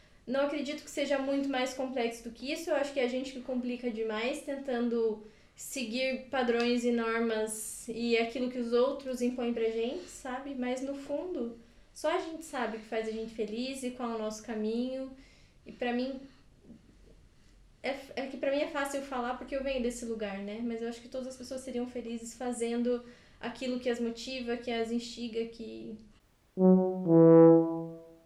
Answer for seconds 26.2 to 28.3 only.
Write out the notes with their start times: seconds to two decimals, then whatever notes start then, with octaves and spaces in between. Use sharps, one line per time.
26.59 F#3
27.07 E3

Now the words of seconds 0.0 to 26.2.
não acredito que seja muito mais complexo do que isso. Eu acho que é a gente que complica demais tentando seguir padrões e normas e aquilo que os outros impõem pra gente, sabe? Mas no fundo, só a gente sabe o que faz a gente feliz e qual é o nosso caminho. E para mim, é, é que para mim é fácil falar porque eu venho desse lugar, né? Mas eu acho que todas as pessoas seriam felizes fazendo aquilo que as motiva, que as instiga, que.